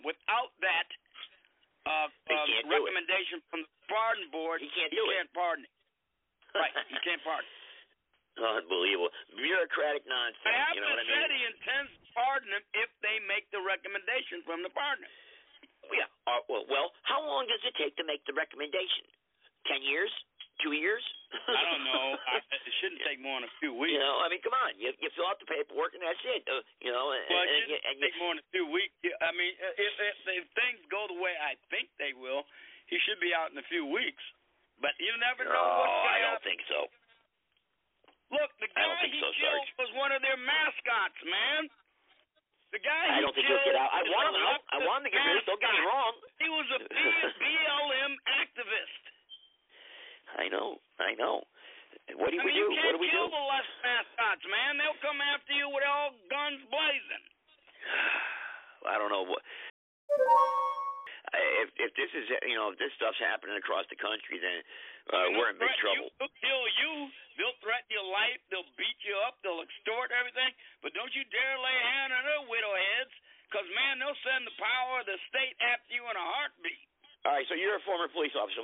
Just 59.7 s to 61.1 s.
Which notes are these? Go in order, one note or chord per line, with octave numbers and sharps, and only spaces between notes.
D5
C5
A#5
C#6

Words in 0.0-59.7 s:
Without that uh, uh, can't do it. recommendation from the pardon board, He can't do it. can't pardon him. Right, he can't pardon. Unbelievable. Bureaucratic nonsense. You know what I said he intends to pardon him if they make the recommendation from the partner. Yeah. Uh, well, well, how long does it take to make the recommendation? Ten years? Two years? I don't know. I, it shouldn't take more than a few weeks. You know, I mean, come on. You you fill out the paperwork and that's it. Uh, you know, and, well, it and, shouldn't and you, take more than a few weeks. I mean, if, if, if things go the way I think they will, he should be out in a few weeks. But you never know oh, what's I don't happen. think so. Look, the guy he so, killed Sarge. was one of their mascots, man. The guy I he don't think he'll get out. I want him out. I want him to get released. Don't get me wrong. He was a B- BLM activist. I know. I know. What do I we mean, do? you can't do we kill do? the left mascots, man. They'll come after you with all guns blazing. I don't know what.